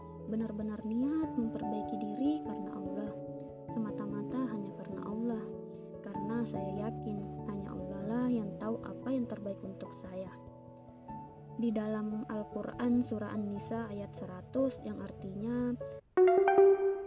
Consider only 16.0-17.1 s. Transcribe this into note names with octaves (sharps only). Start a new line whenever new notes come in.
F#4
F5
G4
G5
G4